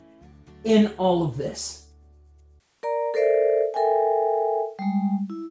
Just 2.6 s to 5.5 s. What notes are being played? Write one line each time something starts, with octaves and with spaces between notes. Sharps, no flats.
A#4 D5 A#5
A4 A#4 C5 D5 E5
A4 A#4 E5 G5 G#5
G3 G#3
E4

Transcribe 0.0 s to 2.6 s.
in all of this